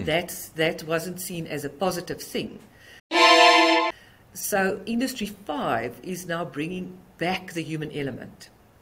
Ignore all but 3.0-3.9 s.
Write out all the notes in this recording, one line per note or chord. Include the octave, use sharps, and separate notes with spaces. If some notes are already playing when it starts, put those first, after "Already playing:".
E4 F4 B4 A5 C6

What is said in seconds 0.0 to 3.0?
that's, that wasn't seen as a positive thing.